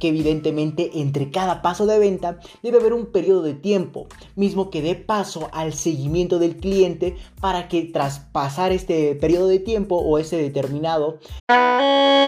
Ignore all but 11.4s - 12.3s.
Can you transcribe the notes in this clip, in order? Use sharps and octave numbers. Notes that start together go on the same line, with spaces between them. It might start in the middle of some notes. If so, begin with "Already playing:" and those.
B3
C#4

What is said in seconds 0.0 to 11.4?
que evidentemente entre cada paso de venta debe haber un periodo de tiempo, mismo que dé paso al seguimiento del cliente para que tras pasar este periodo de tiempo o ese determinado